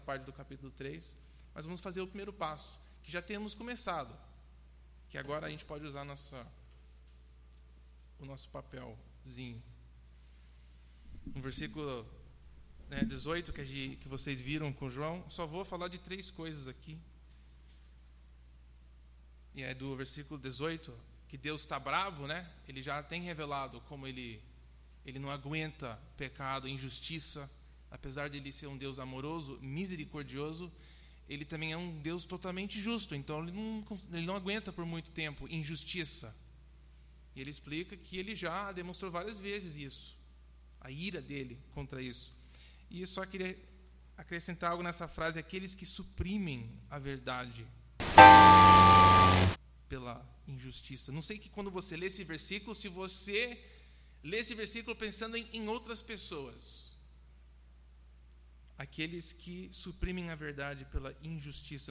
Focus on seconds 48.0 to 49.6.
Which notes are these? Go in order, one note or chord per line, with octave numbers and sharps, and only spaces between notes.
F#2 C4 D#4 G4 A4 A5 D6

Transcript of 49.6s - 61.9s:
pela injustiça. Não sei que quando você lê esse versículo, se você lê esse versículo pensando em, em outras pessoas. Aqueles que suprimem a verdade pela injustiça.